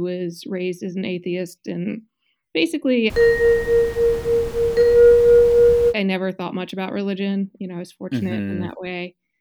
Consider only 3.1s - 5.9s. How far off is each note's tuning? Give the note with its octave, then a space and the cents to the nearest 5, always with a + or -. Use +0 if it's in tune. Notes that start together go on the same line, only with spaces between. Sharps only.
A#4 +5
A#4 +35